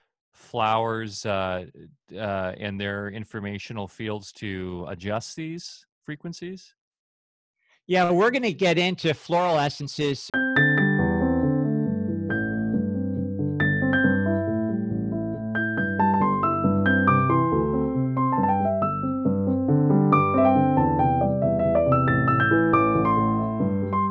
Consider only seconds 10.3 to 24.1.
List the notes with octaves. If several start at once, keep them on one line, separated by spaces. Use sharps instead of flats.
C4 G6
D3 A6
G3 A6
E2
C4
D3
A3
G2
E3
A1 G6
A3
G2
C4
G2
D3
G1 A6
C4
G6
G2
E4
A2
G3
A1
E4
A2
E4 G6
G2 G6
G3 A5
A5
G1 C6
E4 E6
G2
C4 G6
C3 D6
E3 C6
D2
C4
C3
C4 C6
A5
G2
A5
G5
G3
E5
G1 E6
C4
G2
C4
D3
G3
G2 D6
C4 E5
G5
D3
E2 A5
C3 G5
G3 D5
E2 E5
E5
E2
D5
C3
E6
A1 A6
A2 E6
G6
E3
A1 D6
A1
C6
A2
E4
G2
G3
C6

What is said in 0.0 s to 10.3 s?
flowers uh, uh, and their informational fields to adjust these frequencies? Yeah, we're going to get into floral essences.